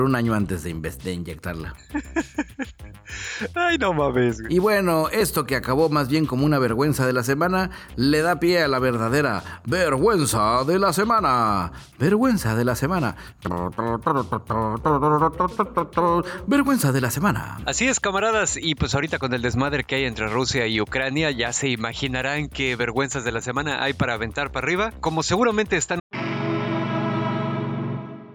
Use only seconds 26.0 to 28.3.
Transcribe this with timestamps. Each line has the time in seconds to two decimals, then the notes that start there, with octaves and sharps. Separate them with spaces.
26.14 A#2 C#3 F#3 G#3 E4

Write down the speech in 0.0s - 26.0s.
un año antes de, de inyectarla. Ay, no mames. Y bueno, esto que acabó más bien como una vergüenza de la semana, le da pie a la verdadera vergüenza de la semana. Vergüenza de la semana. Vergüenza de la semana. Así es, camaradas, y pues ahorita con el desmadre que hay entre Rusia y Ucrania, ya se imaginarán qué vergüenzas de la semana hay para aventar para arriba. Como seguramente están